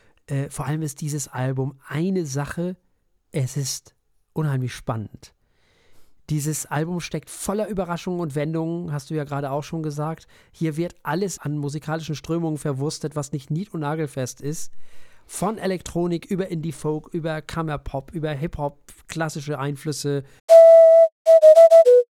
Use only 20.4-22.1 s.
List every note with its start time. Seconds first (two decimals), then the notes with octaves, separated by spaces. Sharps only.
20.50 E5
21.27 E5
21.42 D#5
21.56 E5
21.71 E5
21.86 B4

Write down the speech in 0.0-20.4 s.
Äh, vor allem ist dieses Album eine Sache. Es ist unheimlich spannend. Dieses Album steckt voller Überraschungen und Wendungen, hast du ja gerade auch schon gesagt. Hier wird alles an musikalischen Strömungen verwurstet, was nicht nied- und nagelfest ist. Von Elektronik über Indie-Folk, über Kammerpop, über Hip-Hop, klassische Einflüsse